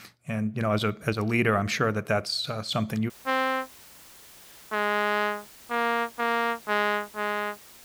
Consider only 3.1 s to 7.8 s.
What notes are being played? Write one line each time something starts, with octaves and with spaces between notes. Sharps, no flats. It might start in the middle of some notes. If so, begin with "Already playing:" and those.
C4
G#3
A#3
A#3
G#3
G#3